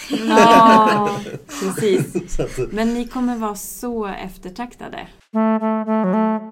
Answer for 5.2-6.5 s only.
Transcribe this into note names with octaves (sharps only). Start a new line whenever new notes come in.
A3
A3
A3
F#3
A3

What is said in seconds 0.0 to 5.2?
Ja, precis. så att, Men ni kommer vara så eftertraktade.